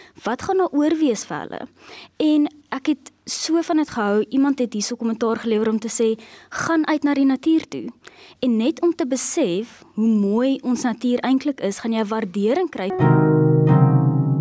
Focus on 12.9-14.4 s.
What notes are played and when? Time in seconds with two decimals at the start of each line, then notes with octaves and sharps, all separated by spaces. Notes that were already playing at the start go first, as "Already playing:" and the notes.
Already playing: F#4
12.99 C3 D#3 G#3 C4 D#4 A#4
13.67 C#3 F#3 C4 D#4